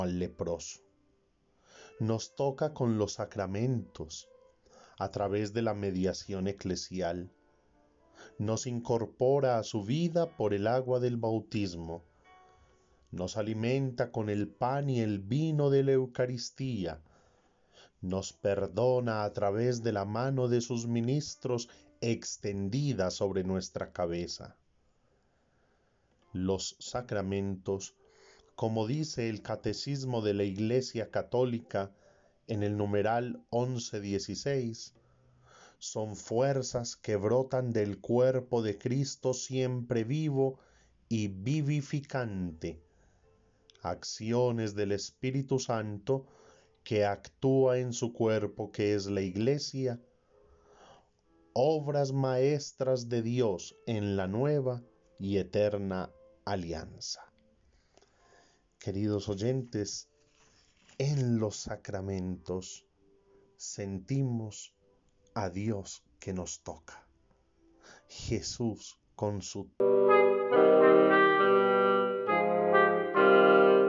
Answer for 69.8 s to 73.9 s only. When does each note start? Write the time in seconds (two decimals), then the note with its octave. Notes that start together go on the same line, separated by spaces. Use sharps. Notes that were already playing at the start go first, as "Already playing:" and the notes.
Already playing: B2 G3
70.08 G#4
70.51 C3 D#3 G3 B3
70.81 C4
71.10 G4
71.39 B2 G3
72.27 G#2 F3 G#4
72.72 G4
73.15 C3 D#3 G3 F4